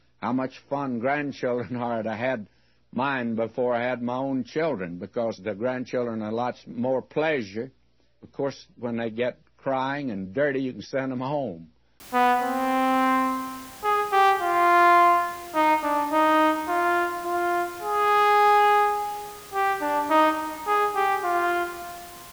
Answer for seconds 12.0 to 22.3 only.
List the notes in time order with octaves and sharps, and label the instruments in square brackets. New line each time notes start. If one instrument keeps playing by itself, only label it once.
[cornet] B3
C4
G#4
G4
F4
D#4
D4
D#4
F4
F4
G#4
G4
D4
D#4
G#4
G4
F4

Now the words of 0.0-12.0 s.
how much fun grandchildren are to had mine before I had my own children because the grandchildren are lots more pleasure. Of course, when they get crying and dirty, you can send them home.